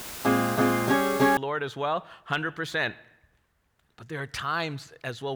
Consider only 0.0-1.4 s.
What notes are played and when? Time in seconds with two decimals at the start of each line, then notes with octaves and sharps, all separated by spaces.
0.25 A#2 G#3 C4 F4
0.57 A#2 G#3 C4 F4
0.88 G3 C#4 G#4 C#5
1.20 G3 C#4 G#4 C#5